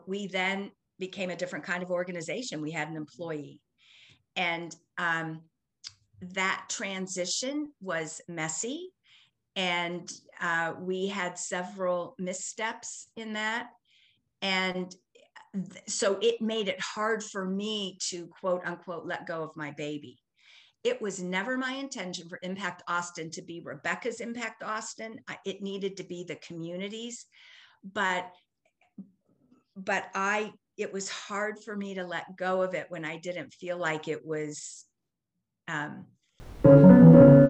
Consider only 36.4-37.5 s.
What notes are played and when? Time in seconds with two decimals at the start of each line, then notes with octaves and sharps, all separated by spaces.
36.64 D3 C#4
36.83 F#3
36.89 B3
37.02 E3
37.14 C#4
37.20 D3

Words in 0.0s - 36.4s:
we then became a different kind of organization. We had an employee. And um, that transition was messy and uh, we had several missteps in that. And th- so it made it hard for me to quote unquote let go of my baby. It was never my intention for impact austin to be rebecca's impact austin. It needed to be the communities but but i it was hard for me to let go of it when i didn't feel like it was um,